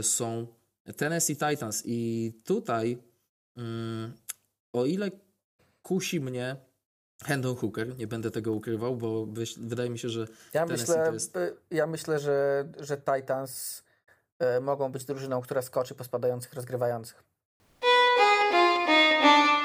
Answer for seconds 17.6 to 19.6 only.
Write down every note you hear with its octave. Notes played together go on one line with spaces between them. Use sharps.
B4
G#4
F4
D#4
D4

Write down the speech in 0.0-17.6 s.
są Tennessee Titans i tutaj mm, o ile kusi mnie Hendon Hooker, nie będę tego ukrywał, bo wydaje mi się, że ja myślę, jest... ja myślę, że, że Titans y, mogą być drużyną, która skoczy po spadających rozgrywających.